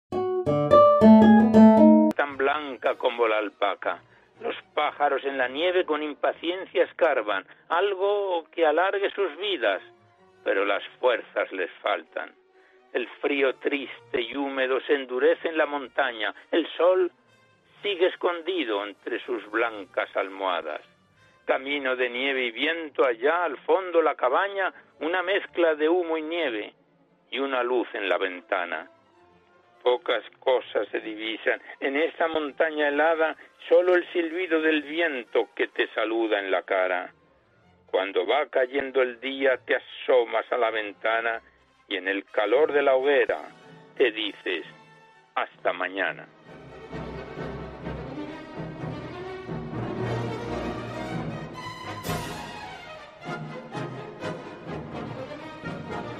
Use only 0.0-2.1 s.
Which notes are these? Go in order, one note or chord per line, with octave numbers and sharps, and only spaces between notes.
F#4
D3
D5
A3
G#4
B3
A3
D#4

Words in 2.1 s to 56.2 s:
tan blanca como la alpaca. Los pájaros en la nieve con impaciencia escarban, algo que alargue sus vidas, pero las fuerzas les faltan. El frío triste y húmedo se endurece en la montaña, el sol sigue escondido entre sus blancas almohadas. Camino de nieve y viento allá al fondo la cabaña, una mezcla de humo y nieve y una luz en la ventana. Pocas cosas se divisan. En esta montaña helada, solo el silbido del viento que te saluda en la cara. Cuando va cayendo el día, te asomas a la ventana y en el calor de la hoguera te dices, hasta mañana.